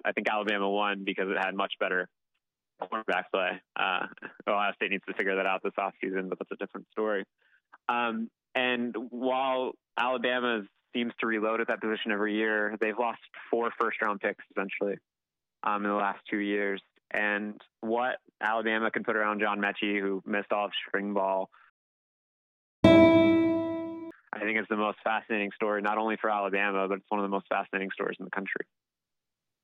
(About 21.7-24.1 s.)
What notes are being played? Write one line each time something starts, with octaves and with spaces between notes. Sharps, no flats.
E4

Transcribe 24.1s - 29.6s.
I think is the most fascinating story, not only for Alabama, but it's one of the most fascinating stories in the country.